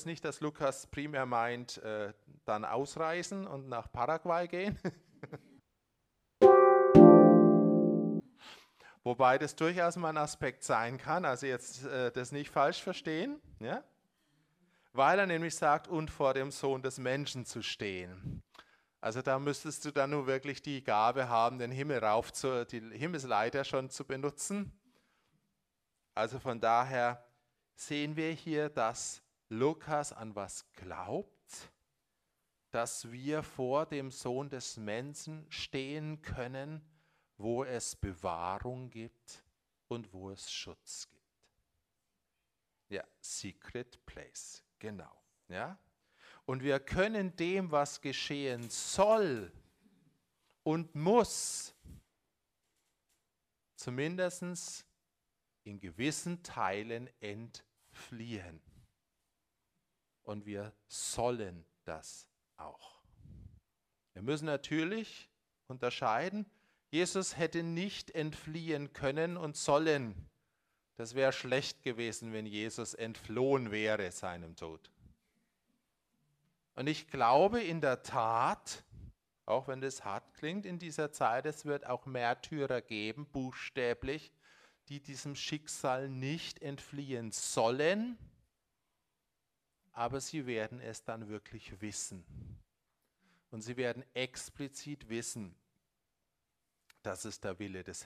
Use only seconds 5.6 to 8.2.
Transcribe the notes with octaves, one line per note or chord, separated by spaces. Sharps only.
F#4 G4 C5
E3 F3 A3 D4 F4 G4